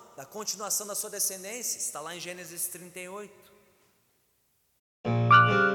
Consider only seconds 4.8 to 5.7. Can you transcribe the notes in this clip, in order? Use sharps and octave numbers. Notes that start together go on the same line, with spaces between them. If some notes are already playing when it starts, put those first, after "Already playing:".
A#1 A#2
D6 F6 F#6
C#3 G3 C4